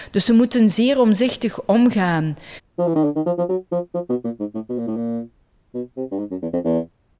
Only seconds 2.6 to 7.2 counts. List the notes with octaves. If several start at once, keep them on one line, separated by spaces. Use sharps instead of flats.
F3
E3
D#3
D3
D#3
F3
F3
F#3
F3
F3
B2
A#2
G#2
A2
B2
A#2
A2
A#2
B2
C3
G2
G#2
F#2
E2
F2
E2